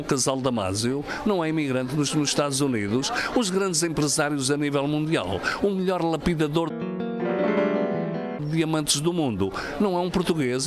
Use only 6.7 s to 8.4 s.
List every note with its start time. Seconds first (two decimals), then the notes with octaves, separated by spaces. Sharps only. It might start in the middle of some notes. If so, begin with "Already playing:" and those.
Already playing: E3 A#3
6.82 F#3
7.00 A#3
7.20 F3 B3
7.25 G3
7.29 F#3
7.39 G3 D4
7.44 A3
7.48 G#3
7.57 G3 D4
7.76 B3
7.95 E3
8.14 B3